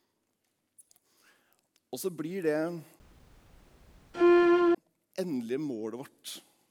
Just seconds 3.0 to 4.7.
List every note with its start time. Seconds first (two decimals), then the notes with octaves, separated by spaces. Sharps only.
4.17 F4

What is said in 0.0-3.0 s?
Og så blir det